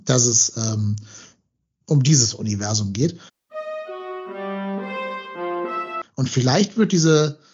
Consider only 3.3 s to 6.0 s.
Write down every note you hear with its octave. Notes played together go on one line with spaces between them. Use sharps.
D#5
F#4
G3
C5
F3
E5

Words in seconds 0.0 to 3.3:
dass es ähm, um dieses Universum geht.